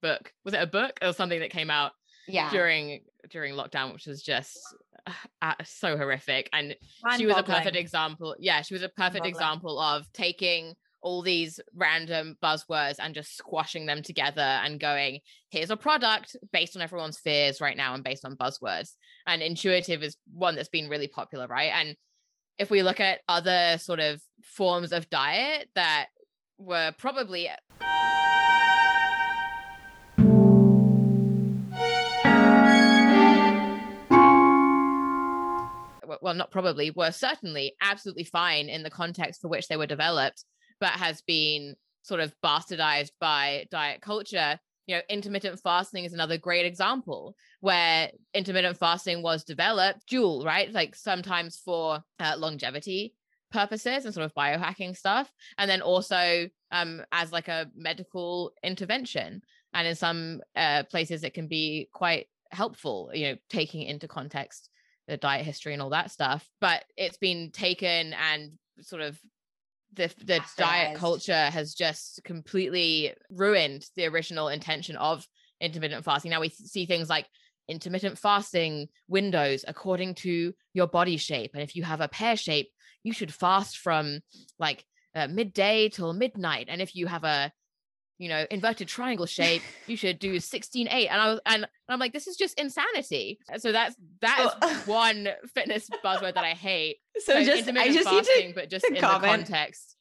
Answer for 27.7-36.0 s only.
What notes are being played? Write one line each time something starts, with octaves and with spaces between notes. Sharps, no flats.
G5 A#5
C3 G3 A3
A#4 F#5
G#3 A#3 C#4 A#5
G#6 C#7
D4 G4
C#4 F4 G#5 C#6 C#7